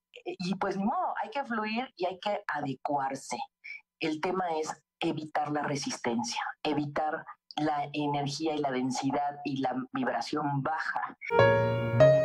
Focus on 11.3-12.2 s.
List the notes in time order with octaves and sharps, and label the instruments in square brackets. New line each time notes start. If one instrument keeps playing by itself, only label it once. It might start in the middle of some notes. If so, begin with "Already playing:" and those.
Already playing: [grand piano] G#4 A#4
[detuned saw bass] A#2 [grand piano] C#5
[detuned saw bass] A#2
[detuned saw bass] C#3 [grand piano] D#5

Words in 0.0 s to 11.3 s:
Y pues ni modo, hay que fluir y hay que adecuarse. El tema es evitar la resistencia, evitar la energía y la densidad y la vibración baja.